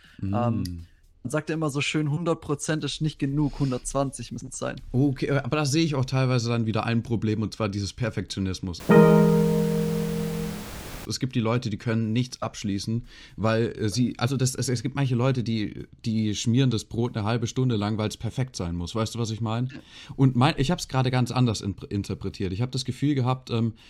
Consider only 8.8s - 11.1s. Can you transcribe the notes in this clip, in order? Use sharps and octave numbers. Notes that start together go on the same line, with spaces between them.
E3 G#3 A#4 D#5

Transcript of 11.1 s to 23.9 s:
Es gibt die Leute, die können nichts abschließen, weil äh, sie, also das, es, es gibt manche Leute, die, die schmieren das Brot eine halbe Stunde lang, weil es perfekt sein muss. Weißt du, was ich meine? Und mein, ich habe es gerade ganz anders in, interpretiert. Ich habe das Gefühl gehabt, ähm,